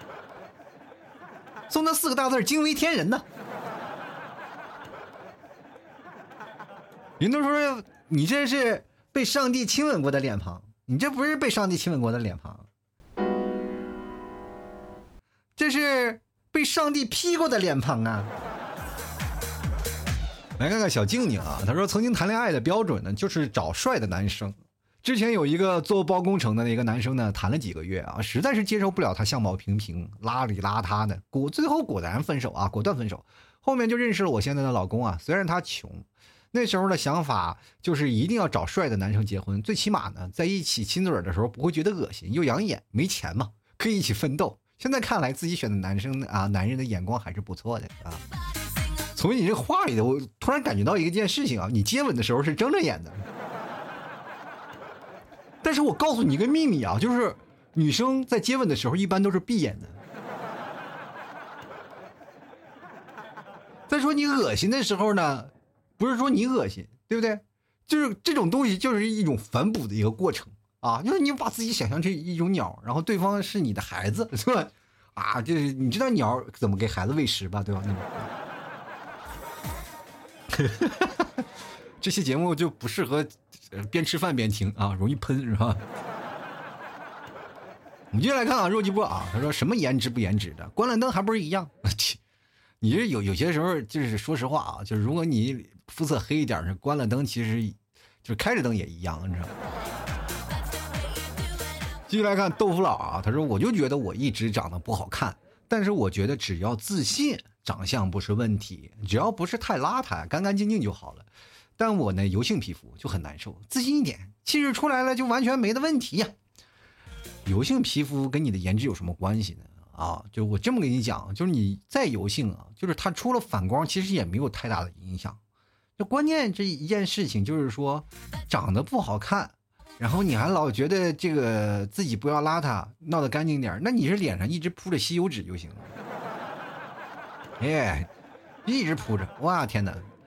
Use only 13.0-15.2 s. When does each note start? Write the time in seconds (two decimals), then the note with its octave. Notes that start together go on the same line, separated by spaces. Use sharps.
13.17 G3 G#3 B3 D#4 F4 F#4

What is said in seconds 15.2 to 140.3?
这是被上帝劈过的脸庞啊。来看看小静静啊，她说曾经谈恋爱的标准呢，就是找帅的男生。之前有一个做包工程的那个男生呢，谈了几个月啊，实在是接受不了他相貌平平、邋里邋遢的，果最后果然分手啊，果断分手。后面就认识了我现在的老公啊，虽然他穷，那时候的想法就是一定要找帅的男生结婚，最起码呢，在一起亲嘴的时候不会觉得恶心又养眼。没钱嘛，可以一起奋斗。现在看来自己选的男生啊，男人的眼光还是不错的啊。从你这话里头，我突然感觉到一件事情啊，你接吻的时候是睁着眼的，但是我告诉你一个秘密啊，就是女生在接吻的时候一般都是闭眼的。再说你恶心的时候呢，不是说你恶心，对不对？就是这种东西就是一种反哺的一个过程啊，就是你把自己想象成一种鸟，然后对方是你的孩子， 是吧？啊，就是你知道鸟怎么给孩子喂食吧，对吧？那种。这期节目就不适合边吃饭边听啊，容易喷是吧？我们接下来看啊，肉鸡波啊，他说什么颜值不颜值的，关了灯还不是一样？你这有有些时候就是说实话啊，就是如果你肤色黑一点是关了灯，其实就是开着灯也一样，你知道吗？继续来看豆腐佬啊，他说我就觉得我一直长得不好看，但是我觉得只要自信。长相不是问题，只要不是太邋遢、干干净净就好了。但我呢，油性皮肤就很难受。自信一点，气质出来了就完全没的问题呀。油性皮肤跟你的颜值有什么关系呢？啊，就我这么跟你讲，就是你再油性啊，就是它出了反光，其实也没有太大的影响。就关键这一件事情，就是说长得不好看，然后你还老觉得这个自己不要邋遢，闹得干净点那你是脸上一直铺着吸油纸就行了。哎，一直铺着，哇天哪！